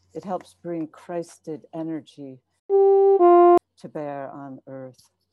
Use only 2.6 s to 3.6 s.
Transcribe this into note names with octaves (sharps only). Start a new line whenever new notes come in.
G4
F4